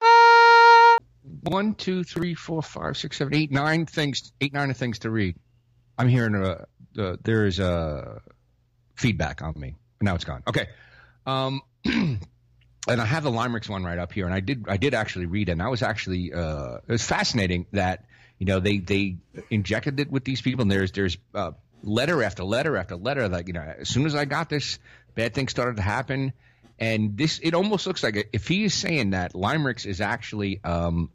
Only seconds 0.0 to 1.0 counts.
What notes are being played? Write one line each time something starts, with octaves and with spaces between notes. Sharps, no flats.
A#4